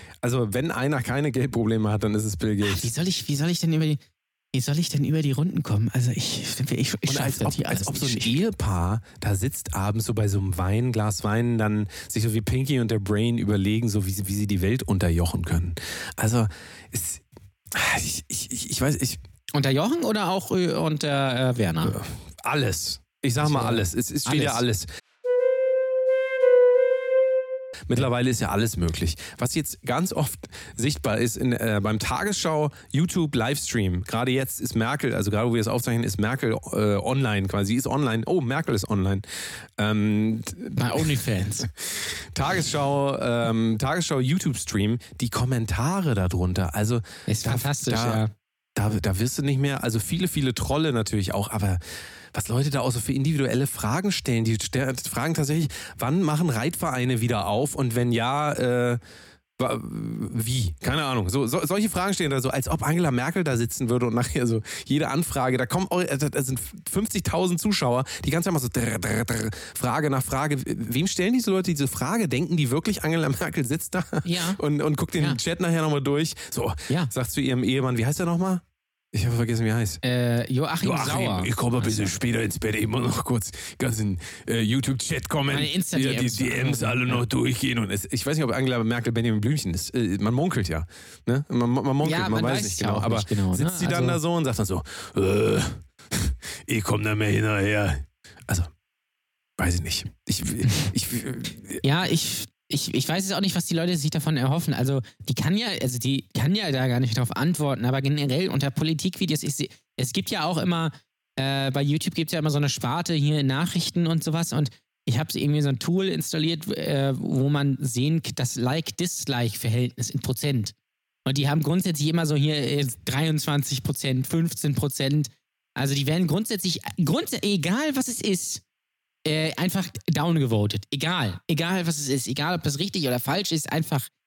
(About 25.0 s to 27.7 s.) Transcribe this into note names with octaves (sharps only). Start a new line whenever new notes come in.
B4
C5
C5
B4
C5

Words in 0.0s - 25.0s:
Also wenn einer keine Geldprobleme hat, dann ist es Bill Wie Gates. soll ich, wie soll ich denn über die, wie soll ich denn über die Runden kommen? Also ich, ich, ich, Und als ob, hier als ob so ein. Ehepaar da sitzt abends so bei so einem Wein, Glas Wein, dann sich so wie Pinky und der Brain überlegen, so wie sie, wie sie die Welt unterjochen können. Also, es, ich, ich, ich, weiß, ich, Unter Jochen oder auch äh, unter äh, Werner? alles. Ich sag mal Ja. alles. Es, es steht ja alles.